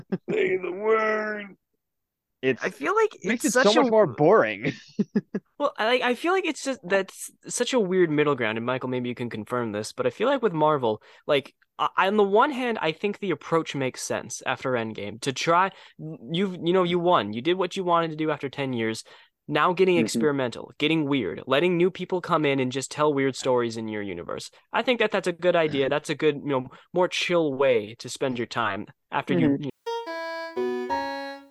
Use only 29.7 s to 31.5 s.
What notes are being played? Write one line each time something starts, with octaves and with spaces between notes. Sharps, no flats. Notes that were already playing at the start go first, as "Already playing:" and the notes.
A#4
E4
B3 F#4
C#4 A#5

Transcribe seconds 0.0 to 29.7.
Say the word. It's I feel like makes it's it so such a much more boring. Well, I like I feel like it's just that's such a weird middle ground, and Michael, maybe you can confirm this, but I feel like with Marvel, like I, on the one hand, I think the approach makes sense after Endgame to try You've you know you won, you did what you wanted to do after ten years. Now getting Mhm. experimental, getting weird, letting new people come in and just tell weird stories in your universe. I think that that's a good idea. That's a good, you know, more chill way to spend your time after you, you